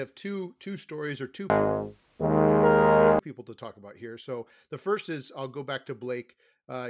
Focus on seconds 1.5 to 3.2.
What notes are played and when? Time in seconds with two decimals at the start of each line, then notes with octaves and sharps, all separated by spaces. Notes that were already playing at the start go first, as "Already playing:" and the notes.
Already playing: G#1 G#2 G#3
2.21 D#2 D#3 G#3
2.64 A#4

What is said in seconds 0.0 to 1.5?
have two two stories or two